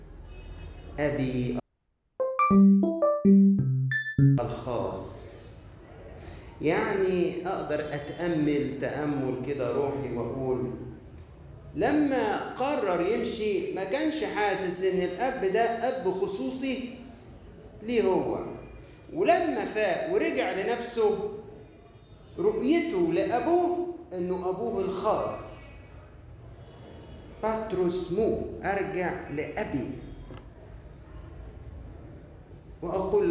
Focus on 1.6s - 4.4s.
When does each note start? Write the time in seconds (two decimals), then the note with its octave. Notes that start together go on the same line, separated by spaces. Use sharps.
2.20 C5
2.39 D6
2.51 G3
2.83 E4
3.02 D5
3.25 G3
3.59 C3
3.91 A6
4.18 C#3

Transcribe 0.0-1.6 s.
أبي